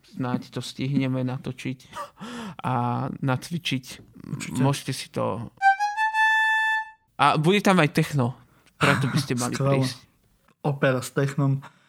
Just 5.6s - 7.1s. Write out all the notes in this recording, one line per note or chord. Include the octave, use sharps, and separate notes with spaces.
G5
G#5
A5
A5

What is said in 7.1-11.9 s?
A bude tam aj techno, preto by ste mali Skvelé. prísť. Opera s technom.